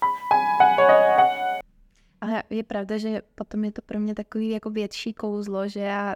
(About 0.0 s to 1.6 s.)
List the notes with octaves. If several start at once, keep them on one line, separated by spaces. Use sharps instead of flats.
B5
G#5
F#5
C#5
D#5
F#5